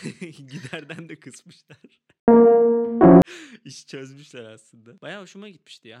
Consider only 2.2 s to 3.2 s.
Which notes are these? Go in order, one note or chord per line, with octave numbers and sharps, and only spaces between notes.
A#3
F3 C#4 E4 F#4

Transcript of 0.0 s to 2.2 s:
giderden de kısmışlar.